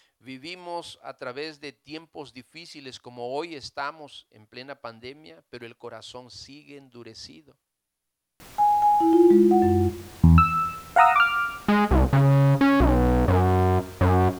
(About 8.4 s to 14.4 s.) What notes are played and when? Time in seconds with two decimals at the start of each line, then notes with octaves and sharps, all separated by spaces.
8.58 G#5
8.82 G#5
9.00 E4
9.13 F4
9.30 G#3
9.51 F#5
9.62 F#2
10.24 E2
10.38 E6
10.96 F5 F#5 A#5 D#6 E6
11.16 D6 F6
11.68 G#3
11.91 C2
12.13 C#3
12.61 C#4
12.80 B1
13.28 F#2
14.01 F#2